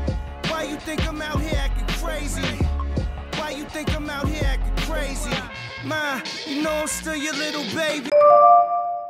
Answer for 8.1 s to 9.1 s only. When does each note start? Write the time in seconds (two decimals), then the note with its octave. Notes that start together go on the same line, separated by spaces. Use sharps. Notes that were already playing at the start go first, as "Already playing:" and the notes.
8.12 D5
8.21 D6
8.30 F5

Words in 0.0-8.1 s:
Why you think I'm out here acting crazy? Why you think I'm out here acting crazy? Ma, you know I'm still your little baby.